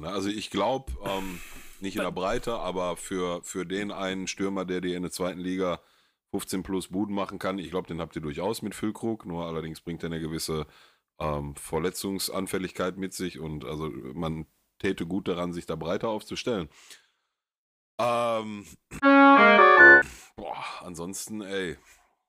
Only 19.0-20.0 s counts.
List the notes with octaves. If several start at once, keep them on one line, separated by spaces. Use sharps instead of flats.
C#4
G#3 A#3
F#4 G#4 C#5 D5
C#2 F4 F#5 A5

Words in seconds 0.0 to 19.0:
Ne? Also ich glaube, ähm, nicht in der Breite, aber für, für den einen Stürmer, der dir in der zweiten Liga 15 plus Buden machen kann, ich glaube, den habt ihr durchaus mit Füllkrug, nur allerdings bringt er eine gewisse ähm, Verletzungsanfälligkeit mit sich und also man täte gut daran, sich da breiter aufzustellen. Ähm,